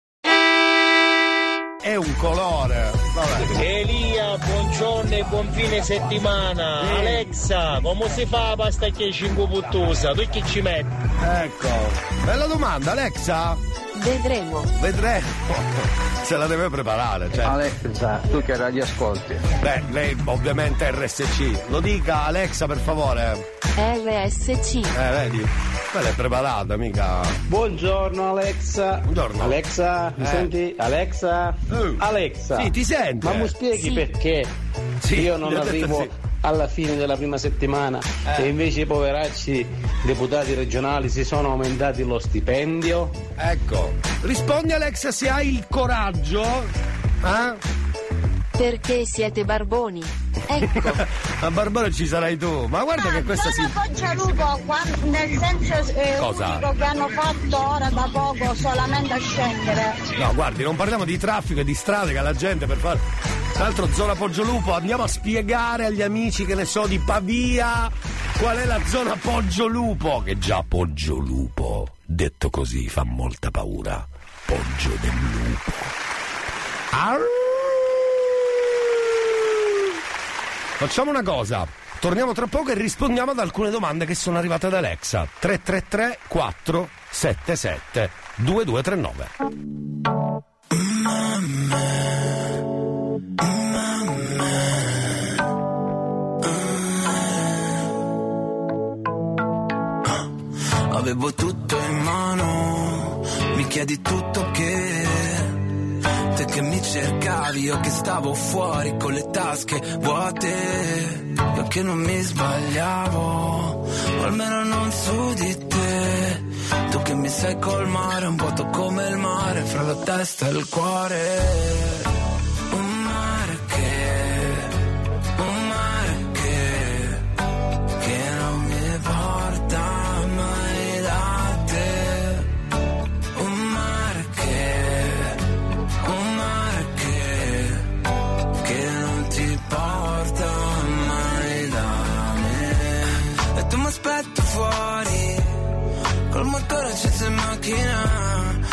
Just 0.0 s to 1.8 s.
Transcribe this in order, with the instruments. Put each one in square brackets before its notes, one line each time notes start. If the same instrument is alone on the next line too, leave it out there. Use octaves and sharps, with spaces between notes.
[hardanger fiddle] E4 G4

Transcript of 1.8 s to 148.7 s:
È un colore. Vabbè. Elia, buongiorno e buon fine settimana. Sì. Alexa, come si fa la pasta che 5 puttusa? Tu che ci metti? Ecco. Bella domanda, Alexa? Vedremo. Vedremo. Se la deve preparare, cioè. Alexa, tu che radio ascolti? Beh, lei ovviamente è RSC. Lo dica Alexa per favore. RSC. Eh, vedi? Quella è preparata, mica. Buongiorno Alexa. Buongiorno. Alexa, mi Eh. senti? Alexa? Eh. Alexa. Sì, ti sente. Ma mi spieghi Sì. perché Sì, io non arrivo sì. Alla fine della prima settimana Eh. e invece i poveracci deputati regionali si sono aumentati lo stipendio? Ecco, rispondi Alex se hai il coraggio. Eh? Perché siete barboni. Ecco. A Barbaro ci sarai tu. Ma guarda che questa si. Poggialupo, quan- nel senso eh, Cosa? che hanno fatto ora da poco solamente a scendere. No, guardi, non parliamo di traffico e di strade che la gente per fare. Tra l'altro, zona Poggiolupo, andiamo a spiegare agli amici che ne so di Pavia qual è la zona Poggiolupo. Che già Poggiolupo, detto così, fa molta paura. Poggio del lupo. Arr! Facciamo una cosa. Torniamo tra poco e rispondiamo ad alcune domande che sono arrivate ad Alexa. 333 477 2239. Avevo tutto in mano, mi chiedi tutto che te che mi cercavi, io che stavo fuori con le tasche vuote, io che non mi sbagliavo, o almeno non su di te, tu che mi sai colmare un vuoto come il mare fra la testa e il cuore. Col motore acceso in macchina.